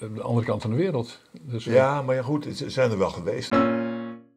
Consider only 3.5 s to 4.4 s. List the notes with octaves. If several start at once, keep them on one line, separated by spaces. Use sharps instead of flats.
A#2 C#4 E6